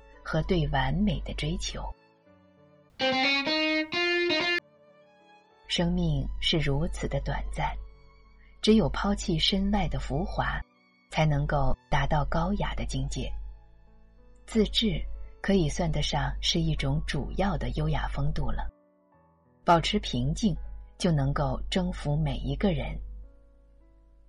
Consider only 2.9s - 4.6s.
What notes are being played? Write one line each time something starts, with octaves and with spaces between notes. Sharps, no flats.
C4
C4
C#4
D#4
F4
D#4
F4